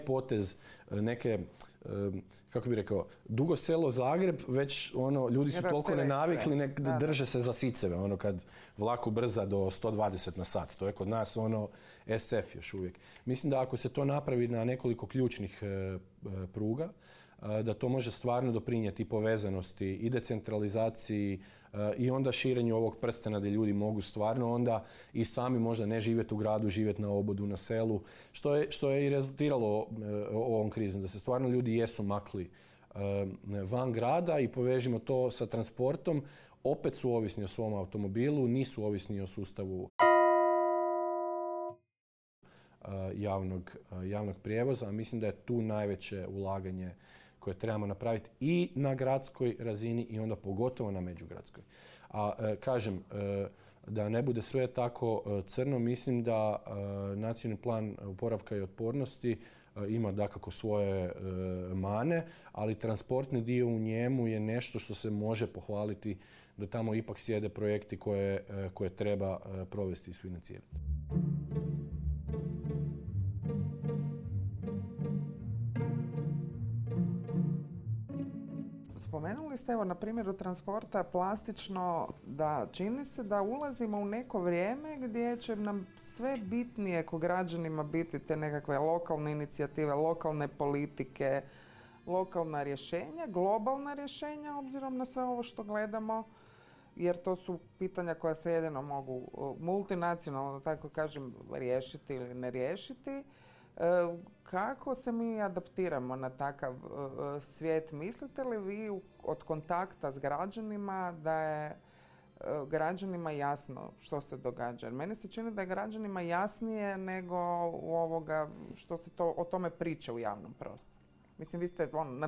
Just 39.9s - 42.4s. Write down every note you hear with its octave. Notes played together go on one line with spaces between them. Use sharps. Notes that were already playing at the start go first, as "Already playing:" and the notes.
F4 D#5 F5 B5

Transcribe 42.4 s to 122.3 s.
e, javnog, javnog prijevoza, a mislim da je tu najveće ulaganje koje trebamo napraviti i na gradskoj razini i onda pogotovo na međugradskoj. A e, kažem, e, da ne bude sve tako e, crno, mislim da nacionalni plan oporavka i otpornosti ima dakako svoje mane, ali transportni dio u njemu je nešto što se može pohvaliti da tamo ipak sjede projekti koje, koje treba provesti i isfinancirati. Spomenuli ste evo na primjeru transporta plastično da čini se da ulazimo u neko vrijeme gdje će nam sve bitnije ko građanima biti te nekakve lokalne inicijative, lokalne politike, lokalna rješenja, globalna rješenja obzirom na sve ovo što gledamo jer to su pitanja koja se jedino mogu multinacionalno, tako kažem, riješiti ili ne riješiti. E, kako se mi adaptiramo na takav e, svijet? Mislite li vi od kontakta s građanima da je e, građanima jasno što se događa? Meni se čini da je građanima jasnije nego u ovoga što se to, o tome priča u javnom prostoru. Mislim, vi ste on, na